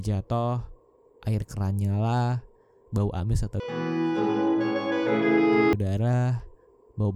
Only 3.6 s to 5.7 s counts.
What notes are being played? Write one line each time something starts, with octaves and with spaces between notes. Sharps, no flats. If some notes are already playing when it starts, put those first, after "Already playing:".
Already playing: B4
E3 B3 F#4
A2 G#3 C#4
A2 G#3 C#4 C#5
C#5
B4
C#3 E3 A3 E4 G#4
G#4
G#4
C#3 E3 A3 E4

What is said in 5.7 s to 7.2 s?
darah, bau